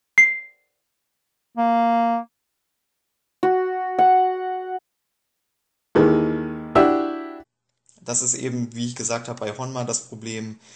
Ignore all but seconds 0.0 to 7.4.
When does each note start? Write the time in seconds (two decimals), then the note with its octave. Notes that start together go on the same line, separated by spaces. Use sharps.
0.18 C7
1.57 A#3
3.43 F#4
3.99 F#5
5.95 D#2 D#3 E3 G#3
6.75 D4 E4 F#4 G4 E5